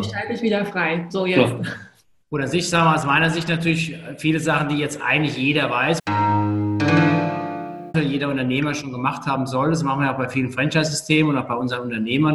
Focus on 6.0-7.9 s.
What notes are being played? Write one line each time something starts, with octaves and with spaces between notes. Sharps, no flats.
G#2
D3
E3
F3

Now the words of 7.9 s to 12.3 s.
weil jeder Unternehmer schon gemacht haben soll. Das machen wir auch bei vielen Franchise-Systemen und auch bei unseren Unternehmern.